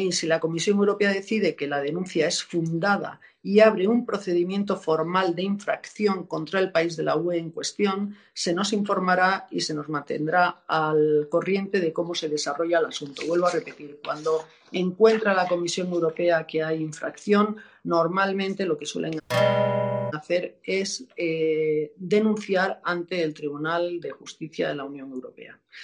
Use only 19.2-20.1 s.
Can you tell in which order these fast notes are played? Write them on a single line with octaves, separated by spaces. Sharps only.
B2 G3 G#3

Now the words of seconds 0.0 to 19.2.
Y si la Comisión Europea decide que la denuncia es fundada y abre un procedimiento formal de infracción contra el país de la UE en cuestión, se nos informará y se nos mantendrá al corriente de cómo se desarrolla el asunto. Vuelvo a repetir, cuando encuentra la Comisión Europea que hay infracción, normalmente lo que suelen